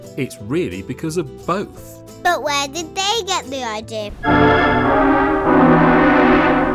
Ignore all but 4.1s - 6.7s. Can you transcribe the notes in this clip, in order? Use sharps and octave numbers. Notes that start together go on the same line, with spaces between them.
F2 B2 D4 A4 F5 G#6
C#4 D#4 G4
E3 B3 C4 D4 D#4 F#4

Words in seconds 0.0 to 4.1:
It's really because of both. But where did they get the idea